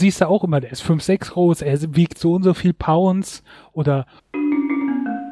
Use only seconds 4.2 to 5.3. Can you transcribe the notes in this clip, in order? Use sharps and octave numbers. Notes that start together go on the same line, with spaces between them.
D4 F#4
C#4 E4
C#4 E4
C#4
B3
A3